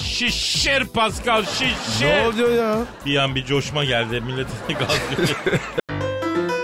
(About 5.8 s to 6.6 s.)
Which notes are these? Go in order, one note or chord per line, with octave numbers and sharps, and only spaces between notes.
G1
C5
E4
F3
B4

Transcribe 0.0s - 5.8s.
Şişir Pascal şişir. Ne oluyor ya? Bir an bir coşma geldi. Milletin gazlıyor.